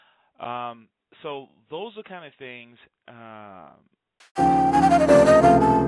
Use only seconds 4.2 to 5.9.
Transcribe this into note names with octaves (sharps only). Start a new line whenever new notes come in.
D#2 C#3 F3 G5
D#2 C#3 F3 G#5
G5
F5
D#5
C#2 C3 F3 A3 D5
D#5
C#2 C3 F3 A3 F5
A5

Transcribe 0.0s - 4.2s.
Um, so those are kind of things uh,